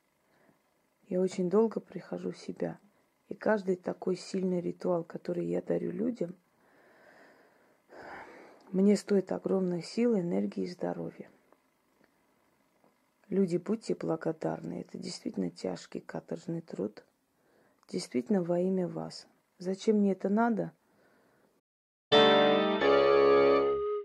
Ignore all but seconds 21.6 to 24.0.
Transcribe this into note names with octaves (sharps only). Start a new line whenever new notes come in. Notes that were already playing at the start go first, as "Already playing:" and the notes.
D3 G3 A3 D#4 A4
C#2 C#4 G#4 D5 C#7